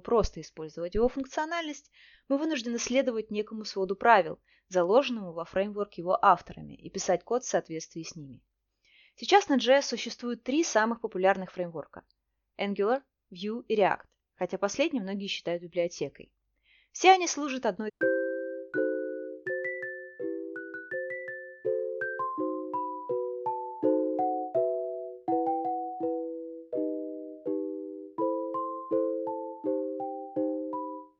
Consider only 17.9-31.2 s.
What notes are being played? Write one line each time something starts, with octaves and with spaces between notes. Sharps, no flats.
E4 G4 C5 G6
D#4 F#4 A4 C5 F#6
F#4 C5 A6
B6
A6
E4 G4 B4
F#6
F#6
F#4 C5 A6
B6
A6
F#4 A4 C5
G6
C6
D#4 F#4 C5
B5
F#4 B4
A5
D#4 F#4 A4 C5
F#5
F#4 B4 E5
E4 B4 F#5
G5
F#5
E4 B4
D#4 G4 B4 D#5
D#4 G4 B4
E4 A4 C5 B5
C6
E4 A4 C5
A5
D#4 G4 C5
G5
D#4 G4 C5
B5